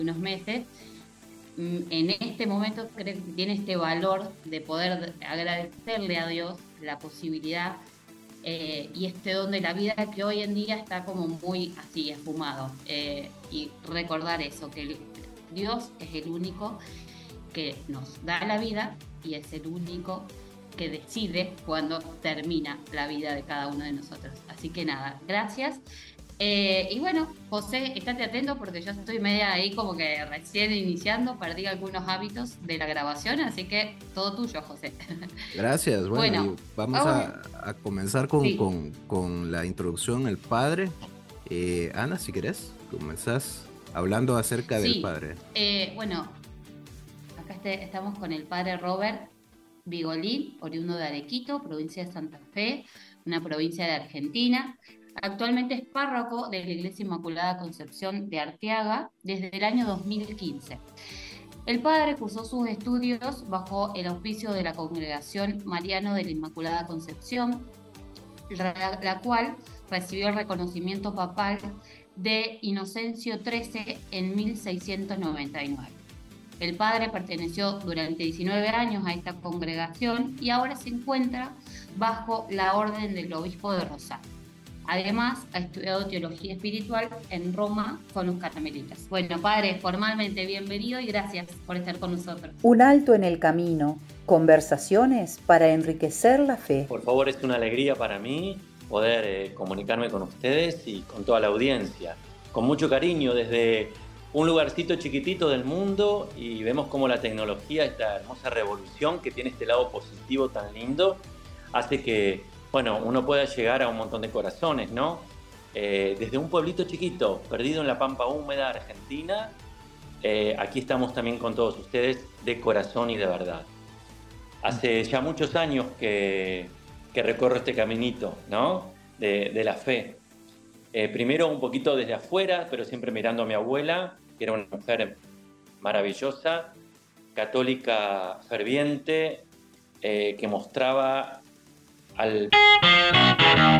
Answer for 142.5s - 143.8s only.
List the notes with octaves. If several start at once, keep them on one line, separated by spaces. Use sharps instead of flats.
G#4
F3
B1 F#4
C#3 E3
D#2